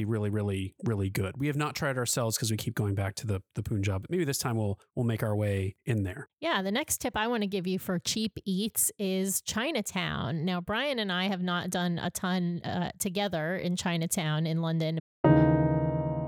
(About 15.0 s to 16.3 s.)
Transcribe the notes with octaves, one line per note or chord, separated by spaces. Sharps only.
D#2 C#3 E3 D#4